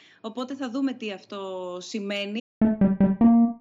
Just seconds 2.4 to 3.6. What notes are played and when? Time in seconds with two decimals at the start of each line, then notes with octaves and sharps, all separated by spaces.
2.61 A3
2.81 G3
3.00 G3
3.21 A#3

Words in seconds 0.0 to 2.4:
οπότε θα δούμε τι αυτό σημαίνει.